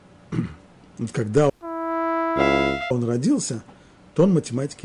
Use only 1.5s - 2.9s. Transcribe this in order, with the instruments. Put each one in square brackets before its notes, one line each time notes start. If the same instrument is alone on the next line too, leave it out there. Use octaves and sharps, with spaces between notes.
[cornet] E4
[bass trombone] C#2 [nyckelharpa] E5 F5